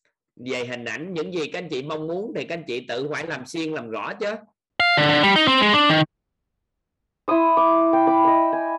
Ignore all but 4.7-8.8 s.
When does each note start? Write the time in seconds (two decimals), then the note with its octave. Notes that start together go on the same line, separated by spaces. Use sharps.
4.80 F5
4.97 D3
5.10 D3
5.23 G3
5.36 D#4
5.48 C4
5.61 G#3
5.73 D4
5.90 D#3
7.28 E4 C6 D#6 E6
7.57 D6
7.93 G5
8.07 B5 D6
8.25 D#5 E6
8.53 G#5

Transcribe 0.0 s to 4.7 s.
Về hình ảnh những gì các anh chị mong muốn thì các anh chị tự phải làm xuyên làm rõ chứ.